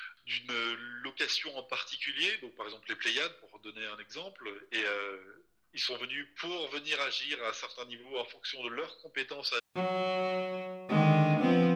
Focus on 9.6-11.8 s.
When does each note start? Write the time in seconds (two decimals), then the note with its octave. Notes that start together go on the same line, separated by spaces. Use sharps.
9.75 F#3
10.89 D3 D#3 G#3
11.40 F3 B3 C4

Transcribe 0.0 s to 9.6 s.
d'une location en particulier, donc par exemple les Pléiades, pour donner un exemple, et euh, ils sont venus pour venir agir à certains niveaux en fonction de leurs compétences à